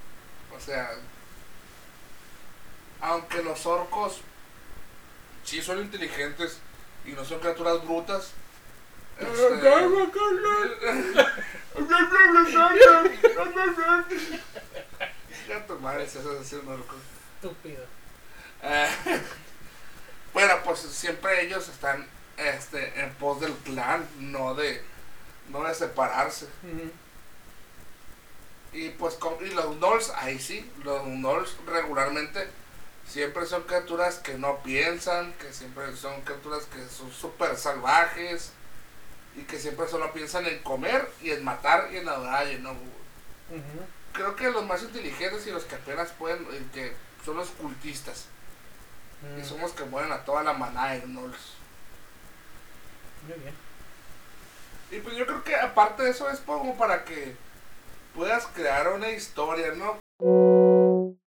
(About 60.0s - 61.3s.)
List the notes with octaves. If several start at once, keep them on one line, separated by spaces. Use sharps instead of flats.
F#3 B4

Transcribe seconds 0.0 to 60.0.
O sea, aunque los orcos sí son inteligentes y no son criaturas brutas, este, Ya tu madre se hace un orco. Estúpido. Eh, bueno, pues siempre ellos están este, en pos del clan, no de, no de separarse. Y pues con, y los Gnolls, ahí sí, los Gnolls regularmente siempre son criaturas que no piensan, que siempre son criaturas que son súper salvajes y que siempre solo piensan en comer y en matar y en adorar y no. Creo que los más inteligentes y los que apenas pueden, que son los cultistas. Y Mm, son los que mueven a toda la manada de Gnolls. Muy bien. Y pues yo creo que aparte de eso es como para que puedas crear una historia, ¿no?